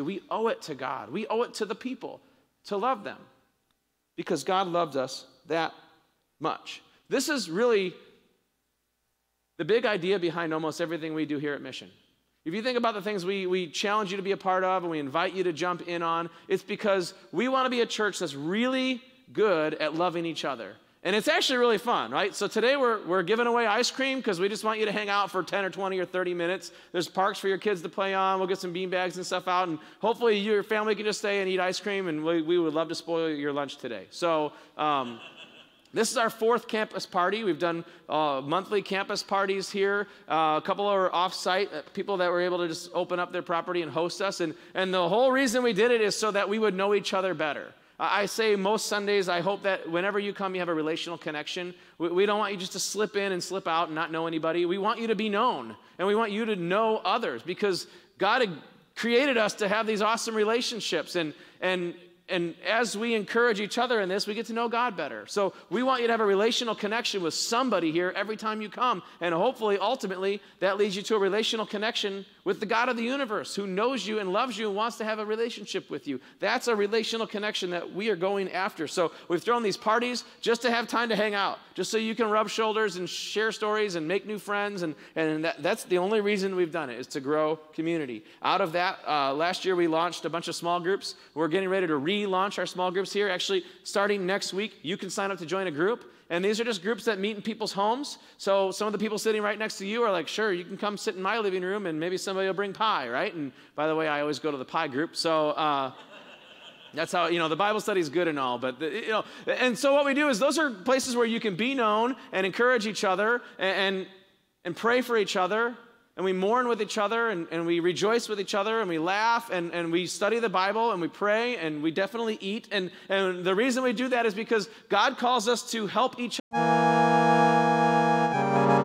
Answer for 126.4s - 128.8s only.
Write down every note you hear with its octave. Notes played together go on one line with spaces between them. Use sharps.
E3 A#3 G#5
C#3 G3 A#3 G5
G#5
G#5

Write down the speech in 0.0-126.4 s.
We owe it to God. We owe it to the people to love them because God loved us that much. This is really the big idea behind almost everything we do here at Mission. If you think about the things we, we challenge you to be a part of and we invite you to jump in on, it's because we want to be a church that's really good at loving each other. And it's actually really fun, right? So today we're, we're giving away ice cream because we just want you to hang out for 10 or 20 or 30 minutes. There's parks for your kids to play on. We'll get some bean bags and stuff out. And hopefully your family can just stay and eat ice cream. And we, we would love to spoil your lunch today. So, um, this is our fourth campus party. We've done uh, monthly campus parties here. Uh, a couple are off-site, uh, people that were able to just open up their property and host us. And, and the whole reason we did it is so that we would know each other better. I say most Sundays, I hope that whenever you come, you have a relational connection. We don't want you just to slip in and slip out and not know anybody. We want you to be known, and we want you to know others because God created us to have these awesome relationships. And, and and as we encourage each other in this, we get to know God better. So we want you to have a relational connection with somebody here every time you come. And hopefully, ultimately, that leads you to a relational connection with the God of the universe who knows you and loves you and wants to have a relationship with you. That's a relational connection that we are going after. So we've thrown these parties just to have time to hang out, just so you can rub shoulders and share stories and make new friends. And, and that, that's the only reason we've done it, is to grow community. Out of that, uh, last year we launched a bunch of small groups. We're getting ready to relaunch our small groups here. Actually, starting next week, you can sign up to join a group. And these are just groups that meet in people's homes. So some of the people sitting right next to you are like, sure, you can come sit in my living room and maybe somebody will bring pie, right? And by the way, I always go to the pie group. So, uh, that's how, you know, the Bible study is good and all, but, the, you know, and so what we do is those are places where you can be known and encourage each other and, and, and pray for each other and we mourn with each other and, and we rejoice with each other and we laugh and, and we study the Bible and we pray and we definitely eat. And, and the reason we do that is because God calls us to help each